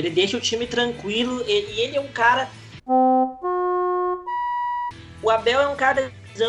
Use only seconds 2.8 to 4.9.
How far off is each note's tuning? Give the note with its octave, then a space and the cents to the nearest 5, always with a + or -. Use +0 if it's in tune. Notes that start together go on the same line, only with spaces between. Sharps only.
C4 -25
F#4 -45
B5 -30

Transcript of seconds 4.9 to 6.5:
O Abel é um cara